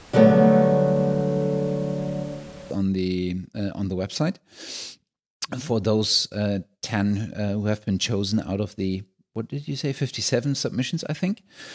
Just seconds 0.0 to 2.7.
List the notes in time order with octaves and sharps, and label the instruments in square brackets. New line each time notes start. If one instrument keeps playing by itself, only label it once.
[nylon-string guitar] D3 F#3 G3 A3 B3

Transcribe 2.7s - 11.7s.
on the uh, on the website for those uh, ten uh, who have been chosen out of the what did you say 57 submissions i think